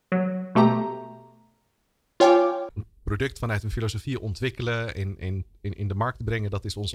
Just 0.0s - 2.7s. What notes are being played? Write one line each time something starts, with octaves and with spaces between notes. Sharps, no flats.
F#3
B2 A3 G4 A#5
F4 C#5 G5 G#5 D6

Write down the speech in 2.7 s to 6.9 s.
product vanuit een filosofie ontwikkelen en in, in, in de markt brengen, dat is ons